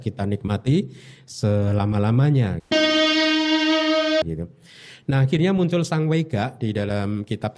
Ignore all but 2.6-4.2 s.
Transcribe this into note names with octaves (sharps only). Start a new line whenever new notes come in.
D#4